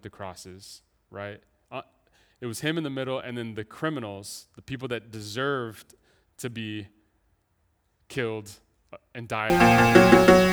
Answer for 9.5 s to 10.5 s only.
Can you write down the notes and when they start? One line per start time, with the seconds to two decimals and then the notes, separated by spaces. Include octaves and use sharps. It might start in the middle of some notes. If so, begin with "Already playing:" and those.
Already playing: F3 G5
9.60 A#2
9.78 A#2
9.95 F#3
10.12 F#3
10.28 F#3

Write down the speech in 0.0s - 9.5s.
the crosses, right? Uh, it was him in the middle, and then the criminals, the people that deserved to be killed uh, and die